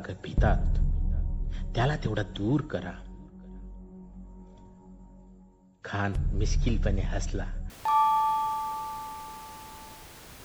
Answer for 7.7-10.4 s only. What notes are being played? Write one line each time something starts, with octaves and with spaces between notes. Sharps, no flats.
A5 D6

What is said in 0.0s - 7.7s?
भितात त्याला तेवढा दूर करा. खान मिस्किलपणे हसला